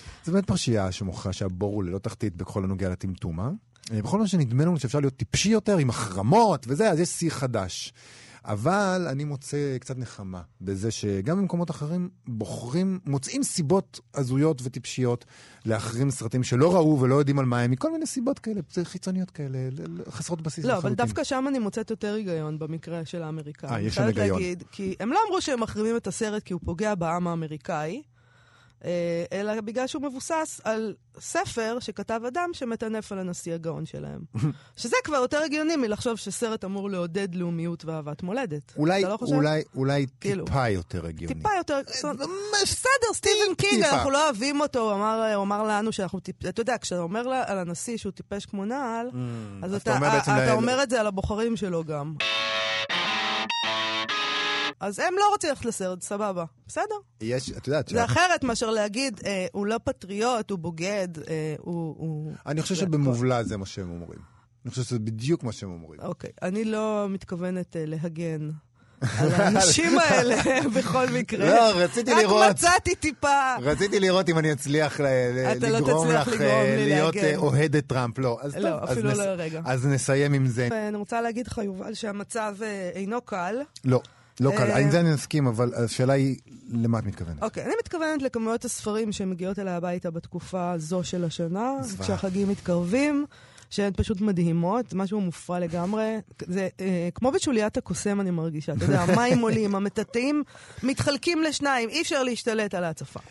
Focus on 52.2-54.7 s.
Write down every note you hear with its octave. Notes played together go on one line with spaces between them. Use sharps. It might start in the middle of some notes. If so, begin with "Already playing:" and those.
C#5 E5
F#2 F3
A2 G#3
A#5
A2 A3
D3 G#4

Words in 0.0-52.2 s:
זו באמת פרשייה שמוכיחה שהבור הוא ללא תחתית בכל הנוגע לטמטום, אה? אה, בכל מה שנדמה לנו שאפשר להיות טיפשי יותר עם החרמות וזה, אז יש שיא חדש. אבל אני מוצא קצת נחמה בזה שגם במקומות אחרים בוחרים, מוצאים סיבות הזויות וטיפשיות להחרים סרטים שלא ראו ולא יודעים על מה הם, מכל מיני סיבות כאלה, חיצוניות כאלה, חסרות בסיס לא, אבל דווקא שם אני מוצאת יותר היגיון במקרה של האמריקאים. אה, יש שם היגיון. להגיד, כי הם לא אמרו שהם מחרימים את הסרט כי הוא פוגע בעם האמריקאי. אה, אלא בגלל שהוא מבוסס על ספר שכתב אדם שמטנף על הנשיא הגאון שלהם. שזה כבר יותר הגיוני מלחשוב שסרט אמור לעודד לאומיות ואהבת מולדת. אולי, לא? אולי, אולי כאילו. טיפה יותר הגיוני. טיפה יותר, ממש בסדר, סטיבן קינג. אנחנו לא אוהבים אותו, הוא אמר, הוא אמר לנו שאנחנו טיפ... אתה יודע, כשאתה אומר על הנשיא שהוא טיפש כמו נעל, אז Mm, אז אתה אתה אומר אתה אומר את זה על הבוחרים שלו גם.